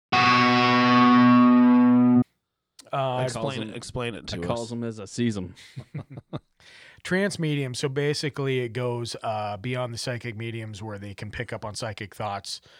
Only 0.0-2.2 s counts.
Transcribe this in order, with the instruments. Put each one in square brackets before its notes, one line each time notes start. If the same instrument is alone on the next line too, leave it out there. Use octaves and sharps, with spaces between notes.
[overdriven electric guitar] B2 F#4